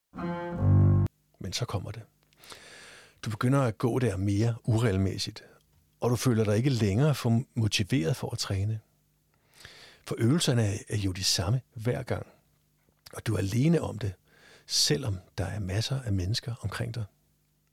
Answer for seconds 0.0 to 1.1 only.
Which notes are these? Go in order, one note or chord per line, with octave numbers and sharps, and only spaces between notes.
F3
G1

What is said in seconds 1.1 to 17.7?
men så kommer det. Du begynder at gå der mere uregelmæssigt, og du føler dig ikke længere for motiveret for at træne. For øvelserne er jo de samme hver gang, og du er alene om det, selvom der er masser af mennesker omkring dig.